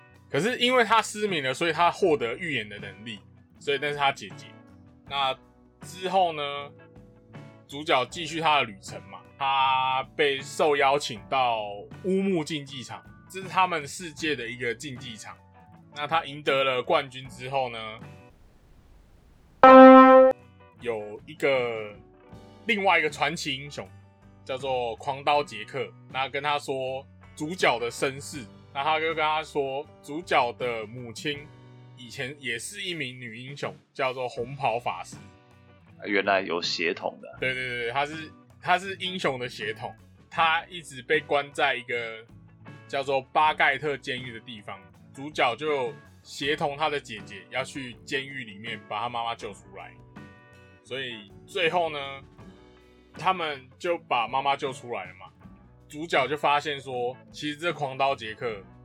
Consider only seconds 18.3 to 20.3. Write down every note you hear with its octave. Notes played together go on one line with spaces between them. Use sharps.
C4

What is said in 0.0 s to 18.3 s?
可是因为他失明了，所以他获得预言的能力，所以那是他姐姐。那之后呢，主角继续他的旅程嘛，他被受邀请到乌木竞技场，这是他们世界的一个竞技场。那他赢得了冠军之后呢，